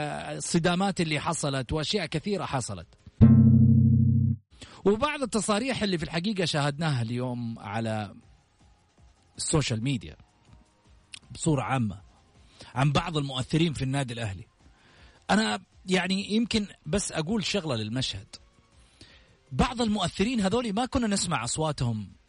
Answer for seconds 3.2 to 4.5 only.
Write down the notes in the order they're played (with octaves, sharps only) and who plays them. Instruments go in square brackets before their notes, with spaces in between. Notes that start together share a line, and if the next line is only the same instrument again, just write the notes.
[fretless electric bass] G2 C3 A3 A#3